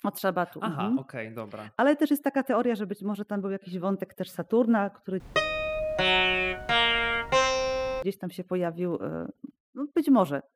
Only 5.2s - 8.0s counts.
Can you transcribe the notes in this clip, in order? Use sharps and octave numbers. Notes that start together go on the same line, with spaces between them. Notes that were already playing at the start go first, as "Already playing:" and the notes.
D#5
F#3
A#3
C4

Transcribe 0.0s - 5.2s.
Od szabatu. Aha, mhm. okej, okay, dobra. Ale też jest taka teoria, że być może tam był jakiś wątek też Saturna, który